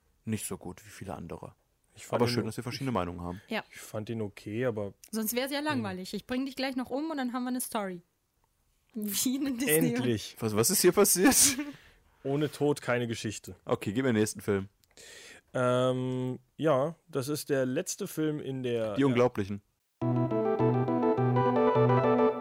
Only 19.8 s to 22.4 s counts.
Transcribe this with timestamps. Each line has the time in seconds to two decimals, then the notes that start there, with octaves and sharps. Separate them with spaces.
20.02 B2 E4
20.16 E4
20.31 A3 E4
20.45 G4
20.59 B2 E4 A4
20.74 G4
20.88 B3 E4
21.02 E4 A4
21.17 B2 G4
21.36 G4 B4
21.46 B3
21.56 A4 D5
21.67 B4
21.75 B2 A4 D5
21.89 G4 B4
21.97 E5
22.04 B3 A4 D5
22.18 A4 D5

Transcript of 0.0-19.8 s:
nicht so gut wie viele andere. Ich fand Aber schön, dass wir verschiedene Meinungen haben. Ja, Ich fand ihn okay, aber sonst wäre es ja langweilig. Ich bringe dich gleich noch um und dann haben wir eine Story. Wie eine Disney. endlich. Was, was ist hier passiert? Ohne Tod keine Geschichte. okay, gehen wir in den nächsten Film. Ähm, ja, das ist der letzte Film in der. Die Unglaublichen.